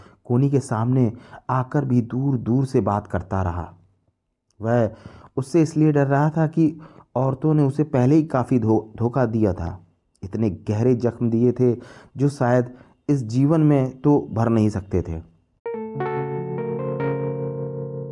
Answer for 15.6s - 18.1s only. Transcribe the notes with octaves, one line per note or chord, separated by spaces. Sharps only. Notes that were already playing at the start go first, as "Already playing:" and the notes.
A#4
A3 A4
C#3
F#4
A4
C#3
F3
A3 A#4
C#3 C5
C#3 A#4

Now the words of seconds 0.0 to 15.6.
कोनी के सामने आकर भी दूर दूर से बात करता रहा। वह उससे इसलिए डर रहा था कि औरतों ने उसे पहले ही काफ़ी धोखा दिया था। इतने गहरे जख्म दिए थे जो शायद इस जीवन में तो भर नहीं सकते थे।